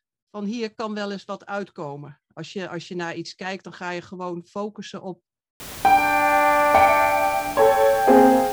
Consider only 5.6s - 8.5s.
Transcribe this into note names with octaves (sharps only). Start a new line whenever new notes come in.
D4 G5
E5 G5 C#7
A4 C#5 G5
A#3 C4 G#4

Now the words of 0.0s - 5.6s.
van hier kan wel eens wat uitkomen. Als je, als je naar iets kijkt, dan ga je gewoon focussen op